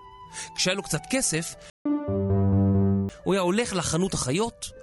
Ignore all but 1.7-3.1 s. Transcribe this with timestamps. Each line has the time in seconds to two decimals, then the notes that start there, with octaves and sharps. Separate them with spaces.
1.85 D4
2.08 G2
2.30 G2
2.52 G2
2.75 G2